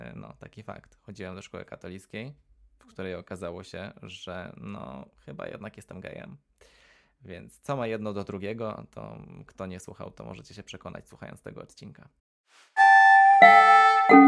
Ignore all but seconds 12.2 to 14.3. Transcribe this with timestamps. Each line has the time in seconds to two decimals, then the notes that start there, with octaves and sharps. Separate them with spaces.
12.78 G5 A5
13.42 A4 F5
14.09 C#4 A4 F#5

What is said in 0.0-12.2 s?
no, taki fakt. Chodziłem do szkoły katolickiej, w której okazało się, że no chyba jednak jestem gejem. Więc co ma jedno do drugiego, to kto nie słuchał, to możecie się przekonać słuchając tego odcinka.